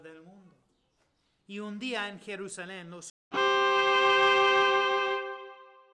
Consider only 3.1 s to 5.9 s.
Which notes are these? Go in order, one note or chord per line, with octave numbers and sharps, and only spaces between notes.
G4 C5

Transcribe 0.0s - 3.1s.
del mundo. Y un día en Jerusalén los